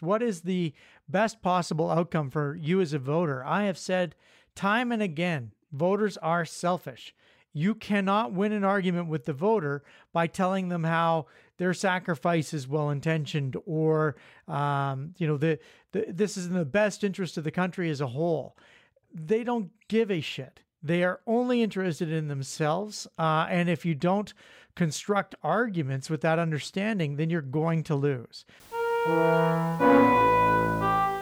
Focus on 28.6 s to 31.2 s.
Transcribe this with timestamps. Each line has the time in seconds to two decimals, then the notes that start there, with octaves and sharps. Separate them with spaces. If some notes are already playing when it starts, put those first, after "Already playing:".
28.73 A#4
29.07 E3
29.80 A#2 B3 C#4 B4
30.11 A1
30.81 G4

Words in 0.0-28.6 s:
What is the best possible outcome for you as a voter? I have said time and again, voters are selfish. You cannot win an argument with the voter by telling them how their sacrifice is well intentioned or, um, you know, the, the, this is in the best interest of the country as a whole. They don't give a shit. They are only interested in themselves. Uh, and if you don't construct arguments with that understanding, then you're going to lose.